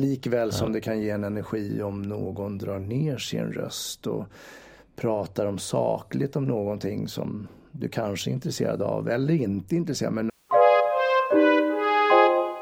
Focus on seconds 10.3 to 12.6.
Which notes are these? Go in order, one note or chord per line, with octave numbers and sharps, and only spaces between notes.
G#4 B4 D5 F5 C6
C5
D#4 G4 B4 D5
G#4
F4 C5 D#5 G5 C6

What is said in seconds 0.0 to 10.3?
Likväl ja. som det kan ge en energi om någon drar ner sin röst och pratar om sakligt om någonting som du kanske är intresserad av eller inte intresserad men